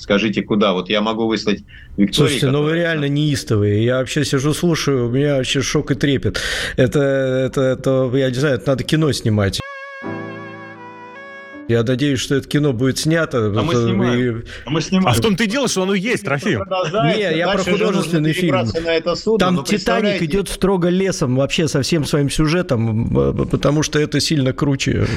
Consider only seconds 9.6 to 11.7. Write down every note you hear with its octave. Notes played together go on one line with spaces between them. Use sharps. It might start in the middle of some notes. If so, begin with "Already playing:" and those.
Already playing: C#5
A2 E3 G3 B3
B4
C#5
D4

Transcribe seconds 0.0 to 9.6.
Скажите, куда? Вот я могу выслать Виктории. Слушайте, которая... ну вы реально неистовые. Я вообще сижу, слушаю, у меня вообще шок и трепет. Это, это, это я не знаю, это надо кино снимать.